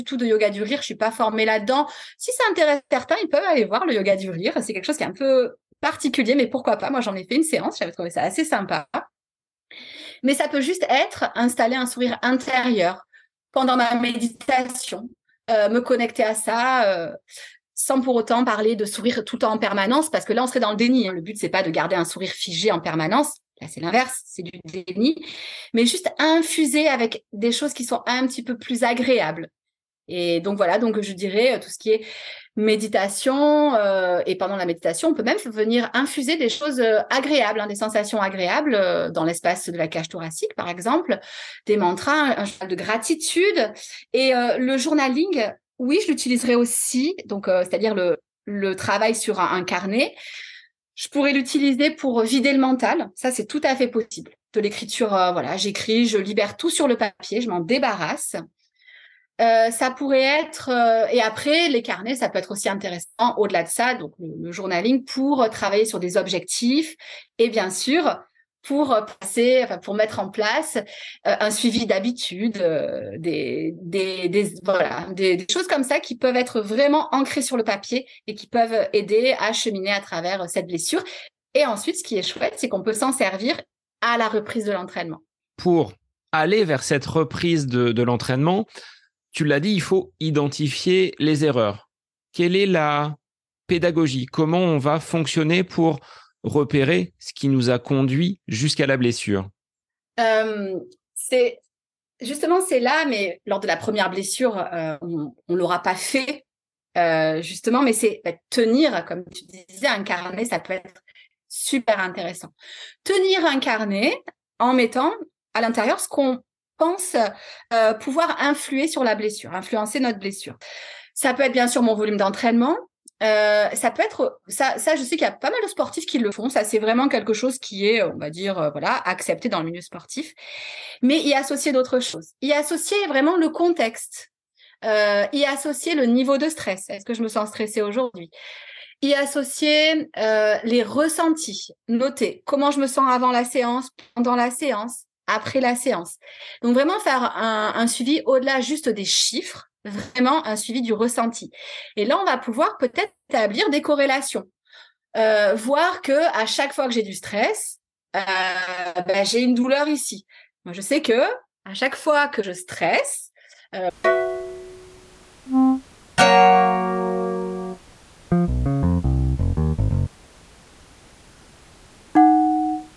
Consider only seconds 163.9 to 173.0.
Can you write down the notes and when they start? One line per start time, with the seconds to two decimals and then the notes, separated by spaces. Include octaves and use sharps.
164.04 F#4 B4 E5
165.49 C4
166.18 F#3 A#3 C#5
168.32 F3
168.48 B1
168.66 C#3
168.83 F2
169.04 C2
169.39 F1
169.57 D#2
169.78 G#1
169.91 F#1
172.15 D#4 F#5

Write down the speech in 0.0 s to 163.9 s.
tout de yoga du rire, je suis pas formée là-dedans. Si ça intéresse certains, ils peuvent aller voir le yoga du rire. C'est quelque chose qui est un peu particulier, mais pourquoi pas? Moi j'en ai fait une séance, j'avais trouvé ça assez sympa. Mais ça peut juste être installer un sourire intérieur pendant ma méditation, euh, me connecter à ça. Euh, sans pour autant parler de sourire tout le temps en permanence, parce que là, on serait dans le déni. Hein. Le but, c'est pas de garder un sourire figé en permanence. Là, c'est l'inverse, c'est du déni. Mais juste infuser avec des choses qui sont un petit peu plus agréables. Et donc voilà, donc je dirais euh, tout ce qui est méditation euh, et pendant la méditation, on peut même venir infuser des choses euh, agréables, hein, des sensations agréables dans l'espace de la cage thoracique, par exemple, des mantras, un journal de gratitude et le journaling. Oui, je l'utiliserai aussi, donc c'est-à-dire le, le travail sur un carnet. Je pourrais l'utiliser pour vider le mental. Ça, c'est tout à fait possible. De l'écriture, euh, voilà, j'écris, je libère tout sur le papier, je m'en débarrasse. Euh, ça pourrait être euh, et après les carnets, ça peut être aussi intéressant au-delà de ça, donc le, journaling pour travailler sur des objectifs et bien sûr pour passer, enfin, pour mettre en place euh, un suivi d'habitude, euh, des, des, voilà, des, choses comme ça qui peuvent être vraiment ancrées sur le papier et qui peuvent aider à cheminer à travers cette blessure. Et ensuite, ce qui est chouette, c'est qu'on peut s'en servir à la reprise de l'entraînement. Pour aller vers cette reprise de l'entraînement, tu l'as dit, il faut identifier les erreurs. Quelle est la pédagogie? Comment on va fonctionner pour repérer ce qui nous a conduit jusqu'à la blessure euh, C'est justement c'est là, mais lors de la première blessure, euh, on, on l'aura pas fait euh, justement, mais c'est bah, tenir, comme tu disais, un carnet, ça peut être super intéressant. Tenir un carnet en mettant à l'intérieur ce qu'on pense pouvoir influer sur la blessure, influencer notre blessure. Ça peut être bien sûr mon volume d'entraînement, euh, ça peut être ça, ça je sais qu'il y a pas mal de sportifs qui le font. Ça c'est vraiment quelque chose qui est, on va dire, euh, voilà, accepté dans le milieu sportif. Mais y associer d'autres choses. Y associer vraiment le contexte. Euh, y associer le niveau de stress. Est-ce que je me sens stressée aujourd'hui? Y associer euh, les ressentis. Noter comment je me sens avant la séance, pendant la séance, après la séance. Donc vraiment faire un, un suivi au-delà juste des chiffres vraiment un suivi du ressenti. Et là, on va pouvoir peut-être établir des corrélations, euh, voir que à chaque fois que j'ai du stress, euh, ben, j'ai une douleur ici. Moi, je sais que à chaque fois que je stresse, euh,